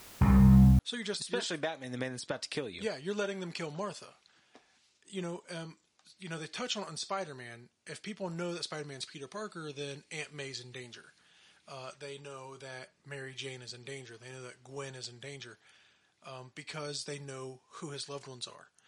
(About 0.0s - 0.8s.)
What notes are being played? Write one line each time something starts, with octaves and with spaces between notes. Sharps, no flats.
C2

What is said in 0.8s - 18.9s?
So you're just you're- Especially Batman, the man that's about to kill you. yeah, you're letting them kill Martha. You know, um, you know they touch on it in Spider-Man. If people know that Spider-Man's Peter Parker, then Aunt May's in danger. Uh, they know that Mary Jane is in danger. They know that Gwen is in danger um, because they know who his loved ones are.